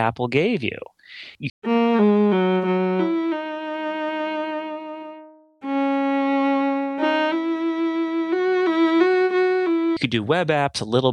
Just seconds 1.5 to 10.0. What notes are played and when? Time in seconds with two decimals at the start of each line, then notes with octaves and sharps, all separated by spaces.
1.66 A#3
1.99 G#3
2.32 F#3
2.66 F#3
2.99 E4
3.32 D#4
5.66 C#4
6.99 D#4
7.32 E4
8.32 F#4
8.66 E4
9.00 F#4
9.33 F#4
9.66 E4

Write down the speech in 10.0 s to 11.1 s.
could do web apps a little